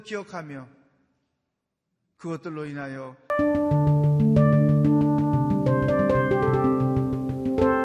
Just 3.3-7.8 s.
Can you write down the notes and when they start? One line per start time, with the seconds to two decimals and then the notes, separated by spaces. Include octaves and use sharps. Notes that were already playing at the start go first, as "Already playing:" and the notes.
Already playing: D5
3.39 D4
3.55 D4
3.71 D3
3.87 D3
4.04 D3
4.20 A3
4.36 D3 D5
4.52 D3
4.69 D3
4.85 D4
5.01 D4
5.18 D4
5.33 C3
5.50 G3
5.66 C3 C5
5.82 C3
5.88 D5
5.99 G3
6.09 C5
6.15 C3
6.31 C3 G4
6.42 A4
6.48 C3
6.54 G4
6.64 C4
6.80 C3
6.97 C3
7.13 C3
7.29 C3
7.46 C4
7.58 A4
7.61 C4 C5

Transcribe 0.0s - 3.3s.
기억하며 그것들로 인하여